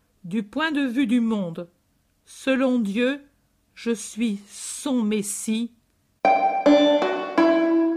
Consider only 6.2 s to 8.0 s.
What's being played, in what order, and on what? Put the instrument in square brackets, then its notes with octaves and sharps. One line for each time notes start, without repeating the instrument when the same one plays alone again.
[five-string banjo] G5
D4
F#4
E4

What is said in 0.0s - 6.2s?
du point de vue du monde. Selon Dieu, je suis son Messie.